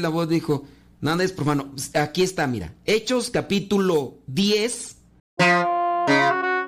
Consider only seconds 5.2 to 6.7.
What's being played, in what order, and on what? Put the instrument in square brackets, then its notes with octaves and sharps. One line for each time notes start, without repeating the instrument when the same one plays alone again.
[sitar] F3 [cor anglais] F4
[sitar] C#3 [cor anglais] D#4
[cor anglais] F4
F#4
F#4